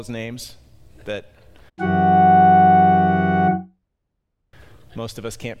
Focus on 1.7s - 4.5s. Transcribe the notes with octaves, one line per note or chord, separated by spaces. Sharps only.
F#2 E3 F#4 G4 F#5